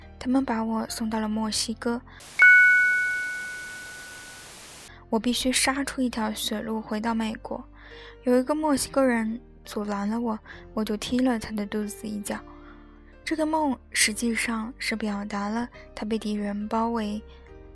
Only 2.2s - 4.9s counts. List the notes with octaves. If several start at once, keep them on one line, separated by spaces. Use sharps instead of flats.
F#6 C#7